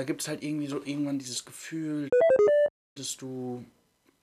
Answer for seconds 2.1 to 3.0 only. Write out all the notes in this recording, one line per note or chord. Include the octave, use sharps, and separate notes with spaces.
B4
E5
C5
G#4
D5